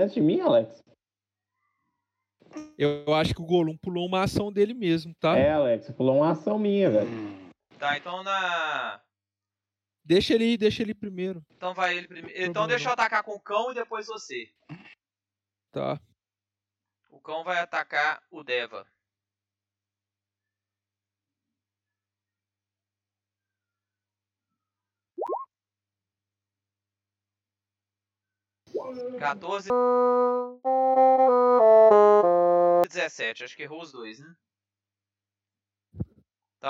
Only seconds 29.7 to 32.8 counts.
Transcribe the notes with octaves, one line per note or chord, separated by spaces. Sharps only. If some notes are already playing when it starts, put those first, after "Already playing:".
Already playing: B3
C4
C4
C4
B3
A3
G#3
F3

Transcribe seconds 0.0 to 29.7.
antes de mim, Alex? Eu acho que o Golum pulou uma ação dele mesmo, tá? É, Alex, pulou uma ação minha, velho. Tá, então na. Deixa ele ir, deixa ele ir primeiro. Então vai ele primeiro. Então deixa eu atacar com o cão e depois você. Tá. O cão vai atacar o Deva. Quatorze